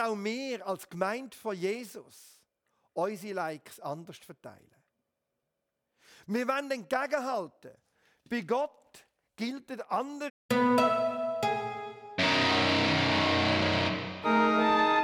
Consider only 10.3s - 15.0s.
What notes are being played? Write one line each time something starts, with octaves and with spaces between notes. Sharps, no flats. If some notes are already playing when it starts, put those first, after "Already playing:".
B3
E5
G#4
F#2 D#3
A3 D#4 G#4 A#4 D#6
A5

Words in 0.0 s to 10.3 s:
auch wir als Gemeinde von Jesus unsere Likes anders verteilen. Wir wollen entgegenhalten. Bei Gott gelten andere